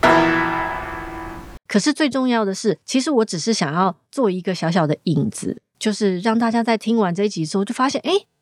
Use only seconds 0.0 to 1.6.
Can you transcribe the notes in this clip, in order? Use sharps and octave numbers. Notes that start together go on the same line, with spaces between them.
A#1 B2 E3 A#4 E5